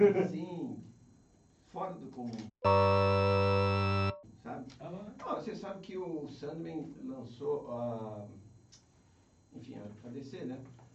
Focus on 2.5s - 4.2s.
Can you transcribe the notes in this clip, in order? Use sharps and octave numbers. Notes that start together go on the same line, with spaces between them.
G2 B4 D5 A#5 C#6 E6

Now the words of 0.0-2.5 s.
assim, fora do comum,